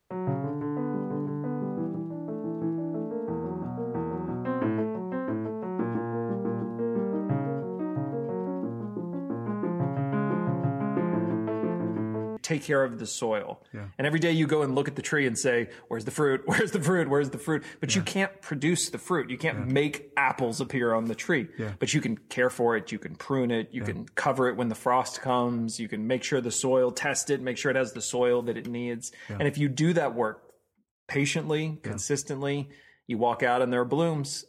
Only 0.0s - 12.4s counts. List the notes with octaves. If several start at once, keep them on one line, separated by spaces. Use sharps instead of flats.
F#3
C#3
D3
D3
B3
G3
D3
D3
B3
G3
E3
E3
D4
A3
E3
E3
D4
A3
A#3
E2
F#3
B2
A#3
E2
F#3
B2
C4
A2
A3
F#3
C4
A2
A3
F#3
A#2
A#2
A#3
G3
A#2
A#2
A#3
G3
D#4
C#3
A#3
F#3
D#4
C#3
A#3
F#3
C#4
A#2
G#3
F3
C#4
A#2
G#3
F3
C#3
C#3
G#3
F3
C#3
C#3
G#3
F3
A2
A2
A3
F3
A2
A2
A3